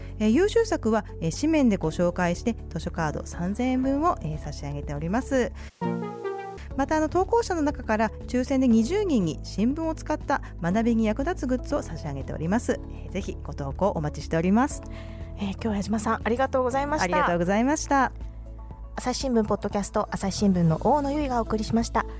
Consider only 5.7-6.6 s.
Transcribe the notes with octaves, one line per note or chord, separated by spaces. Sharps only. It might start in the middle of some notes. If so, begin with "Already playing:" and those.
A#2 F3 A#4
G#4
G4
G4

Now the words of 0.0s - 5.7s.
えー、優秀作は、えー、紙面でご紹介して図書カード3000円分を、えー、差し上げておりますます。